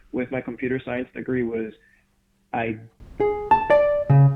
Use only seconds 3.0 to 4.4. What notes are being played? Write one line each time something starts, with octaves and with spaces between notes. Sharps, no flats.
G#4
A5
D5
C#3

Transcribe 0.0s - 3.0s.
with my computer science degree was I